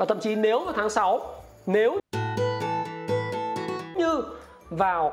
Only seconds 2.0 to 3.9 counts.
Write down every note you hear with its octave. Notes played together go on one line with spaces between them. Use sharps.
A2 F#4
A2 B4
E3 A4
E3
A2 B4
A2 A4
E3 F#4
F#4
E3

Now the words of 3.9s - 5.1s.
như vào